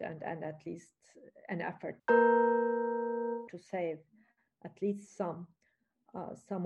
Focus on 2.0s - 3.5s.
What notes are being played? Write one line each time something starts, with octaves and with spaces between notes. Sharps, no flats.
A#3 A#4 B4 A#5 G6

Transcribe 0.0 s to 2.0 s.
and, and at least an effort